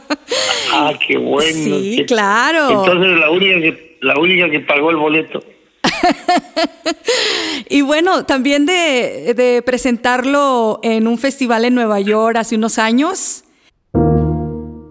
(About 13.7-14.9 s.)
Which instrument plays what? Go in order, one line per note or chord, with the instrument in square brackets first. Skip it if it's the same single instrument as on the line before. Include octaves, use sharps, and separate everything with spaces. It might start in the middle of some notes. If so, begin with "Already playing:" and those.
[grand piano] D#2 D#3 A#3 F4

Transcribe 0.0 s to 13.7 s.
ah qué bueno. Sí, claro. Entonces la única que la única que pagó el boleto. y bueno, también de, de presentarlo en un festival en Nueva York hace unos años